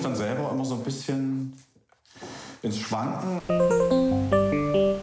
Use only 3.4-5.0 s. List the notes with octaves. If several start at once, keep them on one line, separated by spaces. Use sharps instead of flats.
F3 D#5
C5
F3 A#4
C5
C4 C5
G1
G3 D5
D3
G3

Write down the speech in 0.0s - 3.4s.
ich dann selber immer so ein bisschen ins Schwanken,